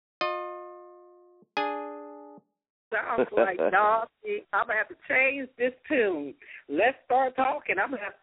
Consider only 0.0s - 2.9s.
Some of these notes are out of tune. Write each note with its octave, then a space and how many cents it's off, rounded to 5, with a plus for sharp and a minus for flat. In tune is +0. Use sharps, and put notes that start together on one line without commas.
F4 +30 D#5 -15
D4 +0 G#4 +0 G#5 -5